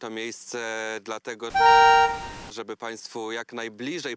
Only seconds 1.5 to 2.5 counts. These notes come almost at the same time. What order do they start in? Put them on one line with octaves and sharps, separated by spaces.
G5 A#4 A#5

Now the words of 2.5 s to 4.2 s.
żeby Państwu jak najbliżej